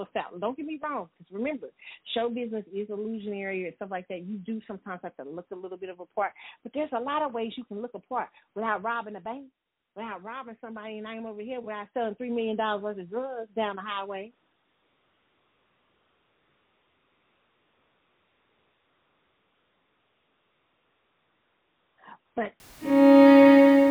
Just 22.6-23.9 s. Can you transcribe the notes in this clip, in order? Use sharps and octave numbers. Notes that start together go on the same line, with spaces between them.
C#4 D#4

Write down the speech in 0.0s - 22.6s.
us out. Don't get me wrong, because remember, show business is illusionary and stuff like that. You do sometimes have to look a little bit of a part. But there's a lot of ways you can look apart without robbing a bank, without robbing somebody and I'm over here, without selling $3 million worth of drugs down the highway. But